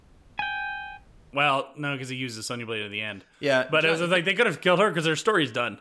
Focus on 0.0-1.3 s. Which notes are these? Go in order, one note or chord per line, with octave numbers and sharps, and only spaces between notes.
G5 G#5